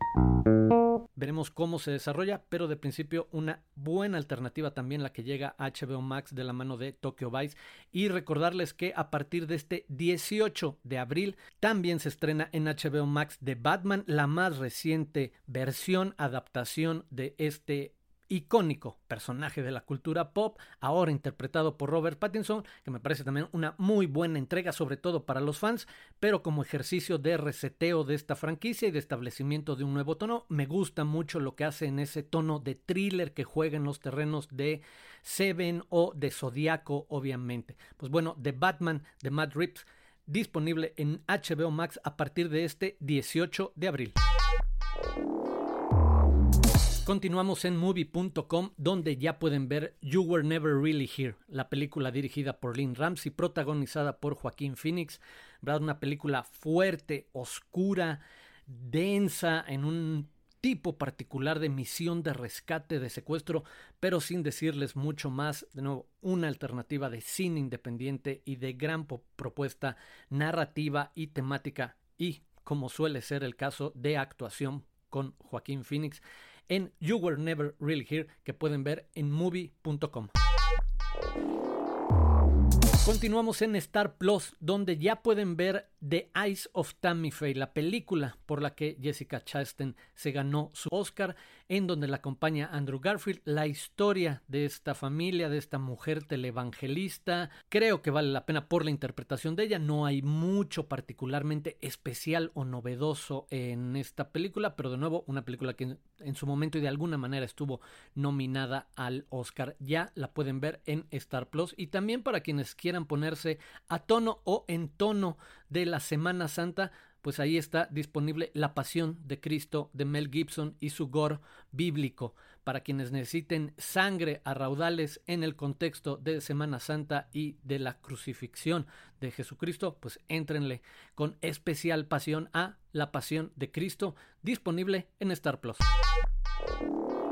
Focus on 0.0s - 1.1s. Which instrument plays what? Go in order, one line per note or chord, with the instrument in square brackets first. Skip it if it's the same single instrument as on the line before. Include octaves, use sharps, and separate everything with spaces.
[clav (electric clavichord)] A#5
B1
A2
A#3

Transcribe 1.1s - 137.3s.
Veremos cómo se desarrolla, pero de principio una buena alternativa también la que llega a HBO Max de la mano de Tokyo Vice. Y recordarles que a partir de este 18 de abril también se estrena en HBO Max de Batman, la más reciente versión, adaptación de este icónico personaje de la cultura pop, ahora interpretado por Robert Pattinson, que me parece también una muy buena entrega, sobre todo para los fans, pero como ejercicio de reseteo de esta franquicia y de establecimiento de un nuevo tono, me gusta mucho lo que hace en ese tono de thriller que juega en los terrenos de Seven o de Zodiaco, obviamente. Pues bueno, de Batman, de Matt Reeves disponible en HBO Max a partir de este 18 de abril. Continuamos en movie.com donde ya pueden ver You Were Never Really Here, la película dirigida por Lynn Ramsey, protagonizada por Joaquín Phoenix, ¿verdad? Una película fuerte, oscura, densa, en un tipo particular de misión de rescate, de secuestro, pero sin decirles mucho más. De nuevo, una alternativa de cine independiente y de gran propuesta narrativa y temática y, como suele ser el caso, de actuación con Joaquín Phoenix en You Were Never Really Here que pueden ver en movie.com. Continuamos en Star Plus, donde ya pueden ver The Eyes of Tammy Faye, la película por la que Jessica Chastain se ganó su Oscar, en donde la acompaña Andrew Garfield, la historia de esta familia, de esta mujer televangelista. Creo que vale la pena por la interpretación de ella. No hay mucho particularmente especial o novedoso en esta película, pero de nuevo, una película que en su momento y de alguna manera estuvo nominada al Oscar. Ya la pueden ver en Star Plus y también para quienes quieran ponerse a tono o en tono de la Semana Santa, pues ahí está disponible La Pasión de Cristo de Mel Gibson y su gore bíblico. Para quienes necesiten sangre a raudales en el contexto de Semana Santa y de la crucifixión de Jesucristo, pues éntrenle con especial pasión a La Pasión de Cristo, disponible en Star Plus.